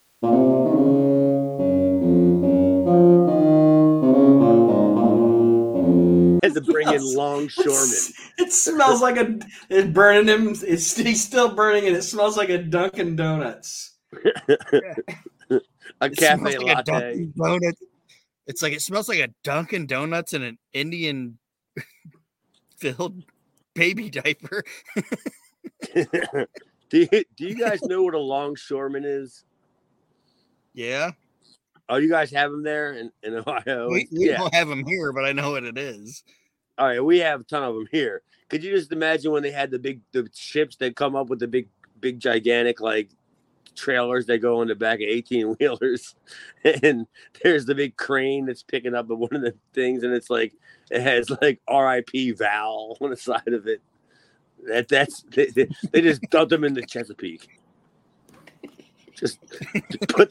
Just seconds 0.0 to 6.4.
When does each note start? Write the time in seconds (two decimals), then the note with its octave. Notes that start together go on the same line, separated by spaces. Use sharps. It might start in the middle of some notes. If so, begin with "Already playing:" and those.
0.23 A#2
0.32 C3
0.65 D#3
0.74 C#3
1.59 F#2
2.01 F2
2.42 F#2
2.86 F3
3.27 D#3
4.02 C3
4.12 C#3
4.39 A#2
4.67 G#2
4.96 A#2
5.04 G#2
5.12 A#2
5.74 F#2
5.81 F2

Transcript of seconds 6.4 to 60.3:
have to bring in Smells- longshoremen. It smells like a. It's burning him. It's he's still burning, and it smells like a Dunkin' Donuts. A It cafe like latte. Dunkin' Donut. It's like it smells like a Dunkin' Donuts and an Indian filled baby diaper. do you do you guys know what a longshoreman is? Yeah, Oh, you guys have them there in, in Ohio? we, we yeah. don't have them here, but I know what it is. All right, we have a ton of them here. Could you just imagine when they had the big the ships that come up with the big big gigantic like trailers that go in the back of 18 wheelers and there's the big crane that's picking up one of the things and it's like it has like RIP Val on the side of it. That that's they, they, they just dumped them in the Chesapeake. Just put